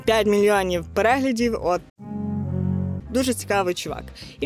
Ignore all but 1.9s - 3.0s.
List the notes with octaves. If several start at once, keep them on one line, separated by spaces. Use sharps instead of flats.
F#1 F#2 C#3 G#3
F#3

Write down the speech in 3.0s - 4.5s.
дуже цікавий чувак. І